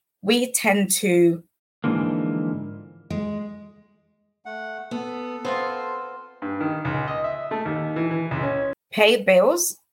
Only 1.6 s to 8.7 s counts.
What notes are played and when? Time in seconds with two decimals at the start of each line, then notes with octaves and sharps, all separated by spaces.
1.84 G#2 B2 D3 E3 F3 A#3
3.10 G#3
4.46 A3 F#5
4.91 B3 A4
5.45 B3 C4 F4 C5
6.42 G2
6.60 D#3
6.85 C#2
7.08 D#5
7.24 E5
7.51 A3
7.65 D#2
7.96 E3
8.11 E3
8.31 C#2
8.43 C#4